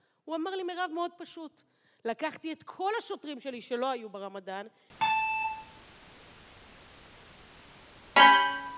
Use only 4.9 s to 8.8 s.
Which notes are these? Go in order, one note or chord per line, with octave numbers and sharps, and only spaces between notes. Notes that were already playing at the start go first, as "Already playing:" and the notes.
A5
C#4 B5 G6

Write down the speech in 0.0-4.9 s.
הוא אמר לי, מירב, מאוד פשוט. לקחתי את כל השוטרים שלי שלא היו ברמדאן